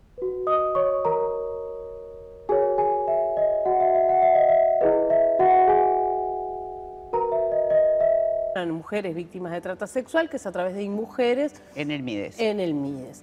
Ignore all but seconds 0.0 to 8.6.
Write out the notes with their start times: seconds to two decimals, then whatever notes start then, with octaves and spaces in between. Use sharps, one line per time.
0.18 F#4 B4
0.47 D#5 D#6
0.75 C#5 C#6
1.05 A#4 A#5
2.49 F#4 G#4 A#4 C#5 G#5
2.78 G#4 G#5
3.08 E5
3.37 D#5
3.65 F#4 F#5
3.80 E5
3.94 E5
4.09 F#5
4.22 E5
4.35 D#5
4.49 E5
4.81 E4 G#4 B4 D#5
5.10 E5
5.39 F#4 F#5
5.68 G#4 G#5
7.13 F#4 A#4 B4 A#5
7.32 E5
7.52 D#5
7.70 D#5
8.00 E5